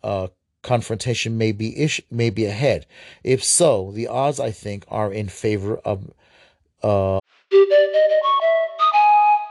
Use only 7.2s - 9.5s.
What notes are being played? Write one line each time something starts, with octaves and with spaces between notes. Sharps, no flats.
G4
D5
D#5
D#5
C#6
E5
D#6
G#5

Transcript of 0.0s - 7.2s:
uh, confrontation may be ish- may be ahead. If so, the odds I think are in favor of uh,